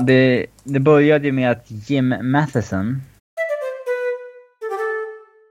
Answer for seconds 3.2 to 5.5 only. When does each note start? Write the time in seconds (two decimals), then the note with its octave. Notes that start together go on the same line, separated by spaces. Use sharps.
3.37 E5
3.49 D5
3.61 C5
3.86 B4
4.61 A4
4.70 G4
4.78 A4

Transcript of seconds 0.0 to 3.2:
det, det började ju med att Jim Matheson